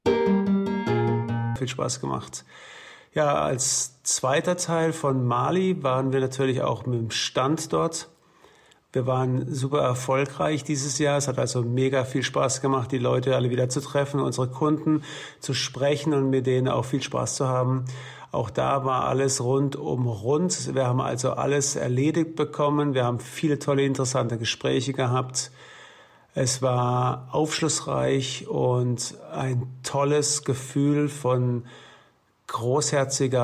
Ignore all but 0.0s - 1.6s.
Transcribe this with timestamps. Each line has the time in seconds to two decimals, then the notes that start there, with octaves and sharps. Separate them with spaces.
0.06 A#3 G4 A#4
0.26 G3
0.46 G3
0.66 A#3
0.86 A#2 F4 G#4
1.07 A#3
1.28 A#2